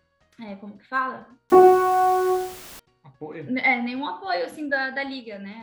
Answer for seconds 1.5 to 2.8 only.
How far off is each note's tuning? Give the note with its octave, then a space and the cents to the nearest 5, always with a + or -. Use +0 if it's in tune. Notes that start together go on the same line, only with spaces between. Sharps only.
F#4 -5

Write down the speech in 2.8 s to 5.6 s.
Apoio. É, nenhum apoio assim da, da liga, né?